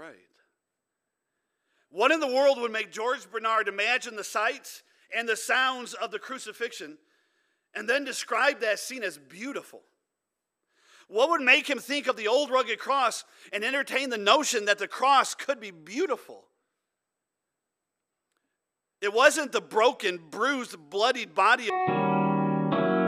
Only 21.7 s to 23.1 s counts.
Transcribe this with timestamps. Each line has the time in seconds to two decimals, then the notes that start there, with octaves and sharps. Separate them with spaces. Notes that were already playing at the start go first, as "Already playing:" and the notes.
Already playing: F#4
21.87 D#3 G3 A#3 C#4
22.72 F#3 A#3 C#4 E4